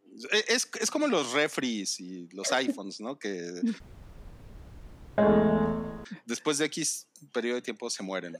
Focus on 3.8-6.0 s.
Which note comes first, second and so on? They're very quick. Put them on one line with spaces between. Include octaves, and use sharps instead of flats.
G#3 A3 E2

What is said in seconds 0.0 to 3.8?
Es, es como los refries y los iPhones, ¿no? Que